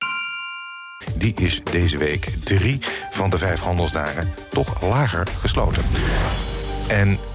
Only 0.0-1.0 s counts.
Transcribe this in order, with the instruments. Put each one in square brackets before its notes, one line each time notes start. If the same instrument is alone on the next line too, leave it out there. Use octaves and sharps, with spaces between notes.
[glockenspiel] C6 F6 D7 F7